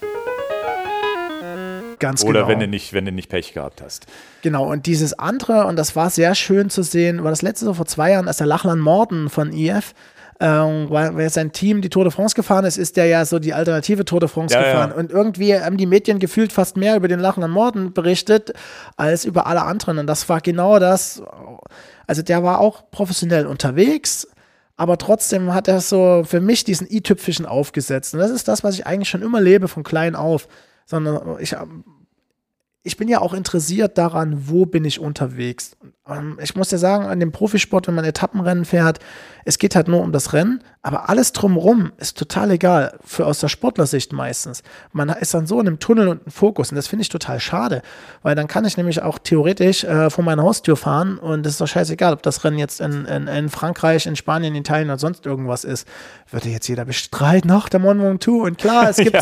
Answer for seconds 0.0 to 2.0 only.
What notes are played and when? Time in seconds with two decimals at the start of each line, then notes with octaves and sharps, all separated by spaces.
0.02 G#4
0.14 A#4
0.27 B4
0.38 C#5
0.50 G#4 D#5
0.63 A#4 F#5 G#5
0.76 F#4
0.85 G#4 G#5
1.02 G#4 B5
1.15 F4
1.29 D#4
1.42 F3
1.55 F#3
1.81 A#3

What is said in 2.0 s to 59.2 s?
ganz oder genau. wenn du nicht, wenn du nicht Pech gehabt hast. Genau, und dieses andere, und das war sehr schön zu sehen, war das letzte so vor zwei Jahren, als der Lachlan Morton von IF, ähm, weil, sein Team die Tour de France gefahren ist, ist der ja so die alternative Tour de France Ja, gefahren. ja. Und irgendwie haben die Medien gefühlt fast mehr über den Lachlan Morton berichtet, als über alle anderen. Und das war genau das. Also der war auch professionell unterwegs, aber trotzdem hat er so für mich diesen i-Tüpfchen aufgesetzt. Und das ist das, was ich eigentlich schon immer lebe, von klein auf. Sondern ich, ich bin ja auch interessiert daran, wo bin ich unterwegs. Ähm, Ich muss ja sagen, an dem Profisport, wenn man Etappenrennen fährt, es geht halt nur um das Rennen, aber alles drumherum ist total egal, für aus der Sportlersicht meistens. Man ist dann so in einem Tunnel und einem Fokus und das finde ich total schade, weil dann kann ich nämlich auch theoretisch äh, vor meiner Haustür fahren und es ist doch scheißegal, ob das Rennen jetzt in, in, in Frankreich, in Spanien, in Italien oder sonst irgendwas ist. Würde jetzt jeder bestreiten, ach, der Mont Ventoux und klar, es gibt Ja.